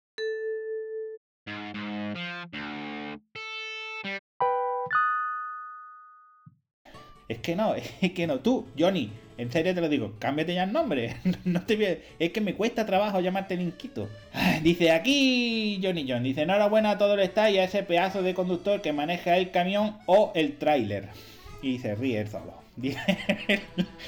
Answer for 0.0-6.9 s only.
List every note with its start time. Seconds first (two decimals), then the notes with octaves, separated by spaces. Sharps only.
0.18 A4
1.47 G#2
1.74 G#2
2.15 F3
2.53 D2
3.36 A4
4.05 G3
4.40 B4 G5 B5
4.91 D#6 F#6 A6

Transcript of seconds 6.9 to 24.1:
Es que no, es que no, tú, Johnny, en serio te lo digo, cámbiate ya el nombre. No te es que me cuesta trabajo llamarte Linkito. Dice aquí Johnny Young, dice enhorabuena a todo el staff y a ese pedazo de conductor que maneja el camión o el tráiler. Y se ríe solo. Dice,